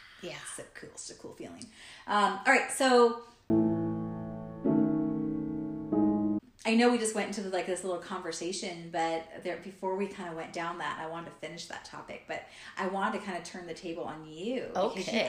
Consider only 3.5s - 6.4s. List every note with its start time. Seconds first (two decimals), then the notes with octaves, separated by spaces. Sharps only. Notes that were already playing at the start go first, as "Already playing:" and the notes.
Already playing: A2 E3 A3
4.64 D#3 A3 C#4
5.92 A2 G#3 D#4 G#4